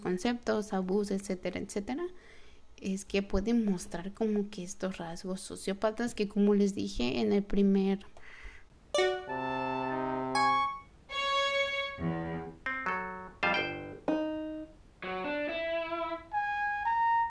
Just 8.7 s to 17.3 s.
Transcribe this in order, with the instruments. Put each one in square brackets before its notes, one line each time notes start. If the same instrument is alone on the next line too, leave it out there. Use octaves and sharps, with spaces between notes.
[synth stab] F#4 D5
[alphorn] C3 [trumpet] A5
[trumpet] D#4
[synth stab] G#5 [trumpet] C#6
[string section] C#5
E2
[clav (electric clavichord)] C4
F#3 A4
F2 G3 F4 C5 F5
G1 C5 G5
[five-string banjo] D#4
[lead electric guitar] F#3
D4
E4
[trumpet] G#5
A#5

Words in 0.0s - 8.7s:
conceptos, abusos, etcétera, etcétera, es que pueden mostrar como que estos rasgos sociópatas que como les dije en el primer